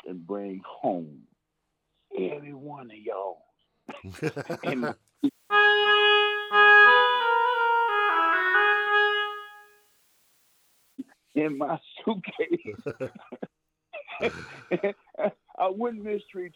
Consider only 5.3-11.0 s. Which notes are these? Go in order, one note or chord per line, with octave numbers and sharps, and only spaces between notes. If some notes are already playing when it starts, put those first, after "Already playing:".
G#4
G#4
G#4
B4
A#4
B4
A#4
G#4
E4
F#4
G#4
G#4